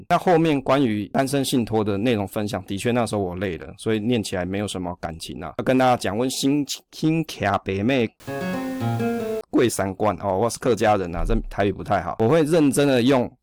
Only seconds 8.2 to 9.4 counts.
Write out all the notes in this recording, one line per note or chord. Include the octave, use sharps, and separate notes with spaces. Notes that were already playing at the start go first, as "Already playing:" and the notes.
C#3
F#3
C4
A#2
A#3
A3